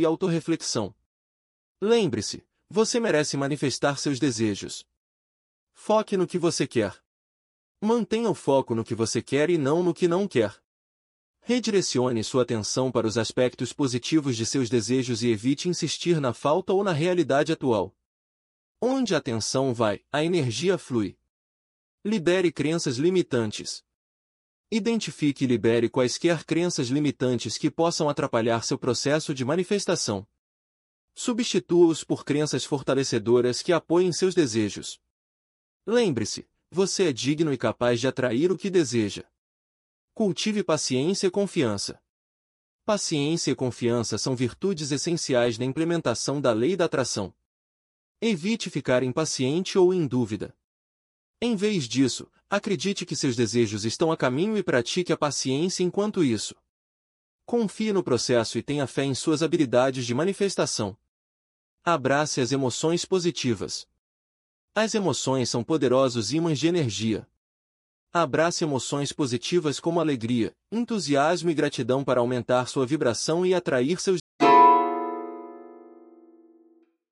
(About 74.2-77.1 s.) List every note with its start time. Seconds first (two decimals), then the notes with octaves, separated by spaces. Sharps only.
74.40 B3 E4 F4 G#4 A4 C#5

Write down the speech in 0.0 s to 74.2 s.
e autorreflexão. Lembre-se, você merece manifestar seus desejos. Foque no que você quer. Mantenha o foco no que você quer e não no que não quer. Redirecione sua atenção para os aspectos positivos de seus desejos e evite insistir na falta ou na realidade atual. Onde a atenção vai, a energia flui. Libere crenças limitantes. Identifique e libere quaisquer crenças limitantes que possam atrapalhar seu processo de manifestação. Substitua-os por crenças fortalecedoras que apoiem seus desejos. Lembre-se, você é digno e capaz de atrair o que deseja. Cultive paciência e confiança. Paciência e confiança são virtudes essenciais na implementação da lei da atração. Evite ficar impaciente ou em dúvida. Em vez disso, acredite que seus desejos estão a caminho e pratique a paciência enquanto isso. Confie no processo e tenha fé em suas habilidades de manifestação. Abrace as emoções positivas. As emoções são poderosos ímãs de energia. Abrace emoções positivas como alegria, entusiasmo e gratidão para aumentar sua vibração e atrair seus